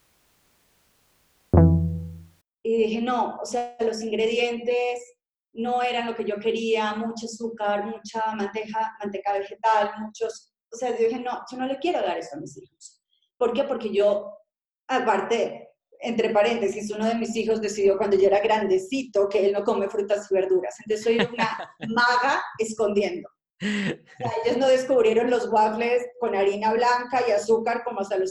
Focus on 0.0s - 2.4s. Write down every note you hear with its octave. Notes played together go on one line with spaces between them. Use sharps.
F2 E3